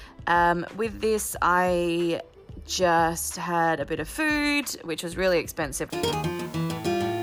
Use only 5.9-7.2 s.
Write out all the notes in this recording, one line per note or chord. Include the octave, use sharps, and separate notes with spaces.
D3 F4
A#4
D#2 G#4
F3
D#2
E3
A2
G3 F4
A2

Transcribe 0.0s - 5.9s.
um, with this, I just had a bit of food, which was really expensive.